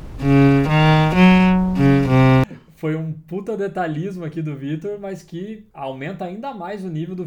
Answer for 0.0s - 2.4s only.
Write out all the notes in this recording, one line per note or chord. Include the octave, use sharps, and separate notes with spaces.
C#3
D#3
F#3
C#3
C3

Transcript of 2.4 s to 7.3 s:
foi um puta detalhismo aqui do Victor, mas que aumenta ainda mais o nível do